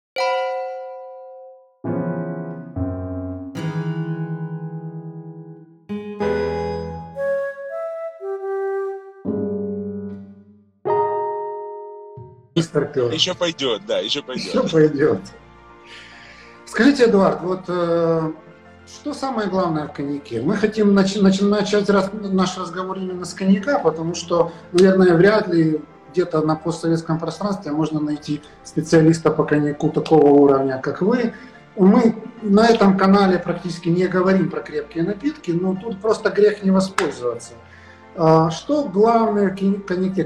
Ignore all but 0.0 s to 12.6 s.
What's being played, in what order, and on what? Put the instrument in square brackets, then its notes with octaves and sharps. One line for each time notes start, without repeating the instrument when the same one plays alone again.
[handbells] C5 F#5 B5
[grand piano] C#3 E3 F3 B3 C#4
F#2 C4
[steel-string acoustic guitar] D#3 E3 G#3
[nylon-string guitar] G#3
[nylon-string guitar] E2 G4 C5 [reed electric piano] G#3 B4 G#5 [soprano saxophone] G#4
[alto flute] C#5
E5
G4
G4
[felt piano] G2 G#3
[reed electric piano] F#4 G#4 D#5 A#5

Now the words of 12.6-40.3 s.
не старпер. Еще пойдет, да, еще пойдет. Еще пойдет. Скажите, Эдуард, вот э, что самое главное в коньяке? Мы хотим нач- нач- начать раз, наш разговор именно с коньяка, потому что, наверное, вряд ли где-то на постсоветском пространстве можно найти специалиста по коньяку такого уровня, как вы. Мы на этом канале практически не говорим про крепкие напитки, но тут просто грех не воспользоваться. А что главное в коньяке?